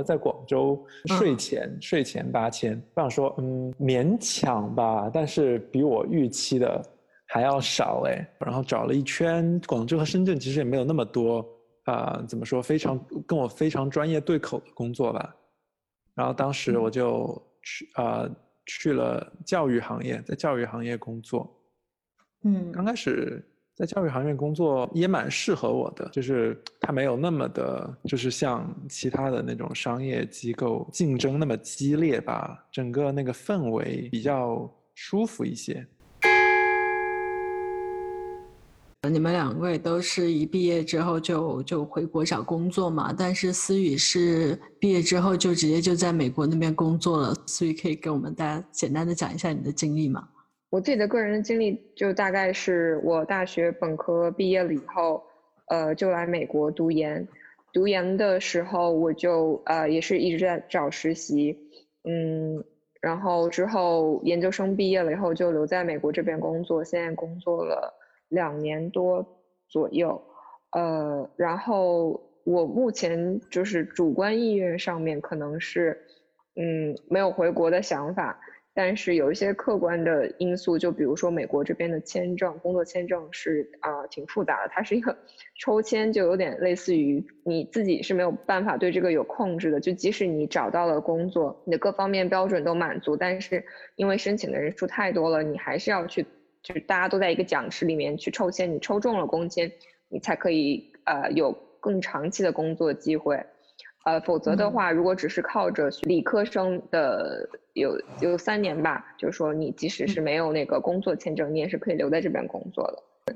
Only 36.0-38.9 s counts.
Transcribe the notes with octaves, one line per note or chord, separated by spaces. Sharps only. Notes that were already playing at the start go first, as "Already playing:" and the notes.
F#4 A4 G#5 G#6 C7 D7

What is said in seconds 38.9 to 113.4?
你们两位都是一毕业之后就就回国找工作嘛？但是思雨是毕业之后就直接就在美国那边工作了。思雨可以给我们大家简单的讲一下你的经历吗？我自己的个人的经历就大概是我大学本科毕业了以后，呃，就来美国读研。读研的时候，我就呃也是一直在找实习，嗯，然后之后研究生毕业了以后就留在美国这边工作，现在工作了两年多左右。呃，然后我目前就是主观意愿上面可能是，嗯，没有回国的想法。但是有一些客观的因素，就比如说美国这边的签证，工作签证是啊挺复杂的，它是一个抽签，就有点类似于你自己是没有办法对这个有控制的。就即使你找到了工作，你的各方面标准都满足，但是因为申请的人数太多了，你还是要去，就是大家都在一个奖池里面去抽签，你抽中了工签，你才可以呃有更长期的工作机会。呃，否则的话，如果只是靠着理科生的有有三年吧，就是说你即使是没有那个工作签证，你也是可以留在这边工作的。